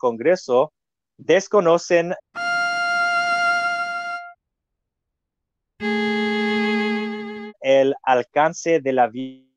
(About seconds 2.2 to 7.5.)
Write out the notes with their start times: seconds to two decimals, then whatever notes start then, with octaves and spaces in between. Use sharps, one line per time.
2.38 F5 F6
5.81 A3 G#4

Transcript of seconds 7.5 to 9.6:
el alcance de la vía